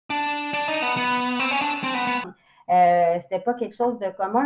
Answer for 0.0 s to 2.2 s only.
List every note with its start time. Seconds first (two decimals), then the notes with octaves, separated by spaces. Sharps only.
0.10 D4
0.54 D4
0.68 D#4
0.82 B3
0.97 B3
1.39 C4
1.51 C#4
1.61 D4
1.84 C4
1.95 B3
2.07 B3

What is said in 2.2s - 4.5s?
euh, c'était pas quelque chose de commun.